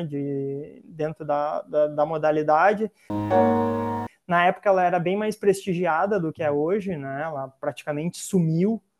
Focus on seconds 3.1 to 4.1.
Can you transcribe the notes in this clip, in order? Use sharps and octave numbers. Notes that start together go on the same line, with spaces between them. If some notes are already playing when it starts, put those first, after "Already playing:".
Already playing: G#2
A#3 C#5 F#5